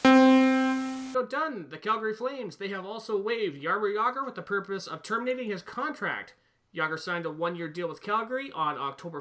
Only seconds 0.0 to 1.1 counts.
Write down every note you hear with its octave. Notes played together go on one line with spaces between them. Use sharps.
C4